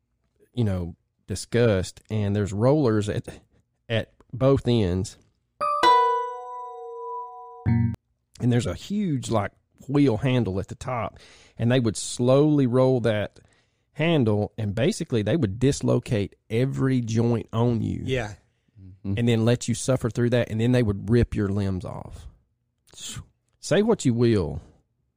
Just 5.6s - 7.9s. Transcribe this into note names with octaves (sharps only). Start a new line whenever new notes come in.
D5 D6 D#6
A#4 B4 F#5 B5
F#2 A#2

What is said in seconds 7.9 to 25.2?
and there's a huge like wheel handle at the top and they would slowly roll that handle and basically they would dislocate every joint on you Yeah, and then let you suffer through that and then they would rip your limbs off say what you will